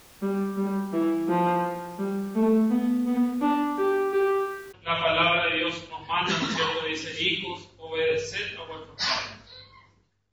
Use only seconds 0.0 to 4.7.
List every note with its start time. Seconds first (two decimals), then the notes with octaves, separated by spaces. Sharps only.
0.22 G3
0.57 G3
0.93 E3
1.28 F3
1.98 G3
2.35 A3
2.70 B3
3.06 B3
3.41 D4
3.78 G4
4.13 G4